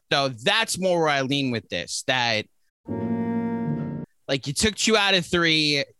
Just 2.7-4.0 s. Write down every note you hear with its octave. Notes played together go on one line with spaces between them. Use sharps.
A2 F3 A3 A#3 C#4 F#4
G1 F2 D3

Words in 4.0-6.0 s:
like you took two out of three.